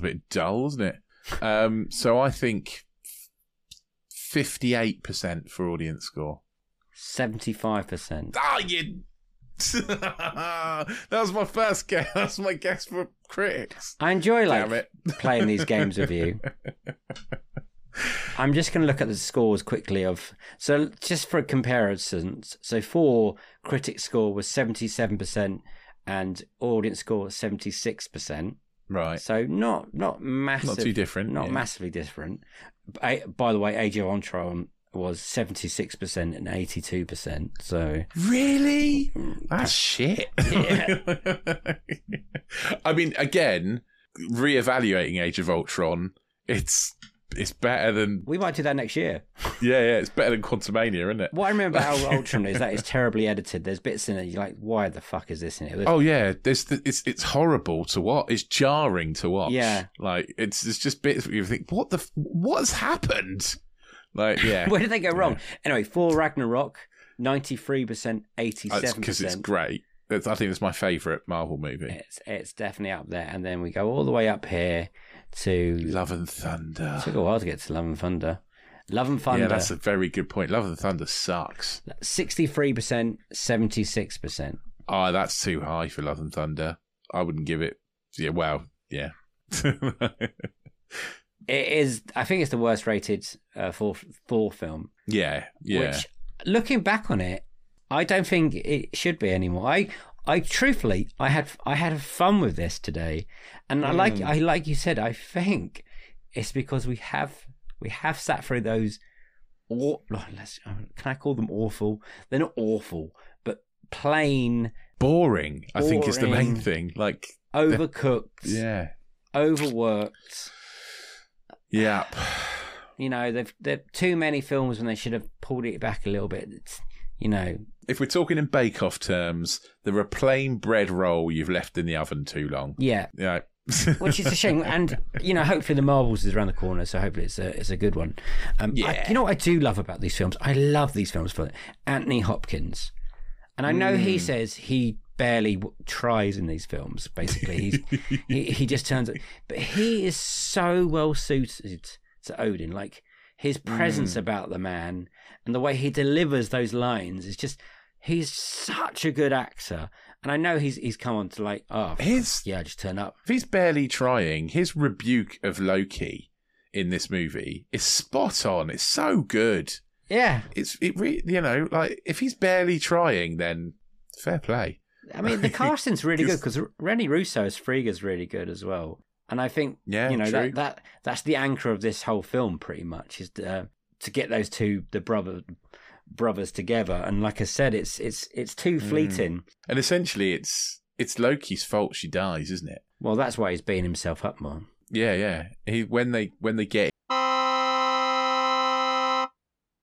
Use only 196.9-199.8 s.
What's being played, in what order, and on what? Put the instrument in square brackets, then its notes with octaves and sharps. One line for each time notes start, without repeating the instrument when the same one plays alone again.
[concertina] C4 B5 C6 D#6 E6